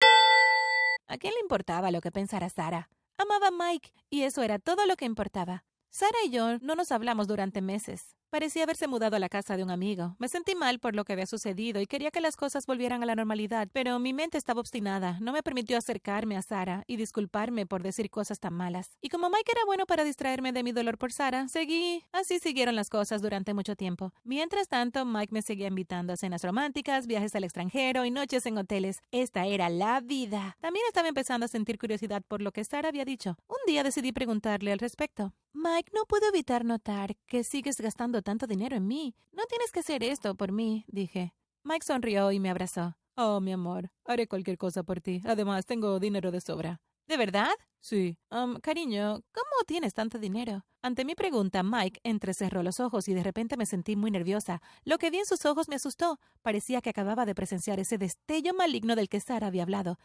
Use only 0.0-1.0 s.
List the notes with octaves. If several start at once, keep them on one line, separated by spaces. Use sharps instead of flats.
A#4 C5 A5 B6